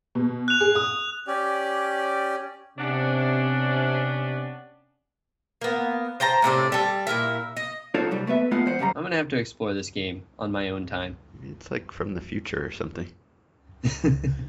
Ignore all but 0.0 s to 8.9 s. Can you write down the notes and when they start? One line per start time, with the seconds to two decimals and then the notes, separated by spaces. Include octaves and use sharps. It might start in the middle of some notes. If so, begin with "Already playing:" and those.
0.15 B2
0.48 F#6 F7
0.60 G#4
0.75 D#6
1.27 C#4 G4 D5
2.78 C3 B3 C#4 D4
5.61 A#3 B3
6.20 C5 G5 A5 A#5
6.42 A2 C3 C4 D4
6.72 G3 A4
7.07 A#2 E4 A#4 E5
7.57 D#5
7.94 D#4 F4 F#4 A4 C5 C#5
8.11 C2 G3
8.27 A3 B3 B4 E5
8.51 G#3 A3 B3 F4 F#5
8.66 E2 C5 F#5
8.79 F#2 C#3 G3 A#5